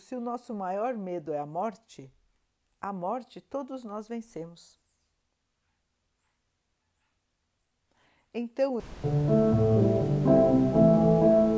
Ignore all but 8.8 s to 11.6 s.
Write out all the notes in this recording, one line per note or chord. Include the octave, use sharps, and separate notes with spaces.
D3
A3 E4
A2
G3 E4
D3
G3 C4 E4
C3
E3 A3 E4
E3
A3 E4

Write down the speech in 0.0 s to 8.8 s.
se o nosso maior medo é a morte, a morte todos nós vencemos. Então,